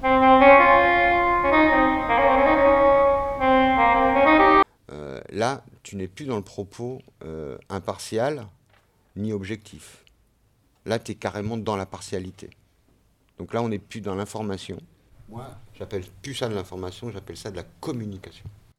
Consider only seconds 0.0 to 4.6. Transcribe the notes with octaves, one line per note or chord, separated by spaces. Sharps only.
C4
C4
C#4
F4
C#4
D#4
C4
A#3
C#4
C4
C#4
D#4
C#4
C4
A#3
C4
C#4
D#4
G4